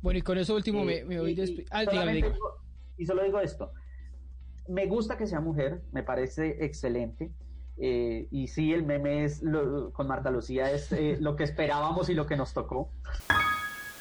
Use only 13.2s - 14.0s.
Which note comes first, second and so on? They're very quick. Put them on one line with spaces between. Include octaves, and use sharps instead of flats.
G#6 D#6 C#7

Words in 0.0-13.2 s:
Bueno, y con eso último me, voy y, ah, y, solo digo esto. Me gusta que sea mujer, me parece excelente. Eh, y sí, el meme es con Marta Lucía es eh, lo que esperábamos y lo que nos tocó.